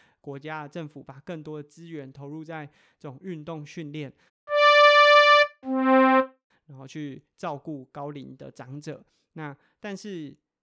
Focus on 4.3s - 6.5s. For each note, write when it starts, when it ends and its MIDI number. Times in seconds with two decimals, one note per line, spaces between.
4.49 5.42 74
5.65 6.19 60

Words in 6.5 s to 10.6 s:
然后去照顾高龄的长者。那但是。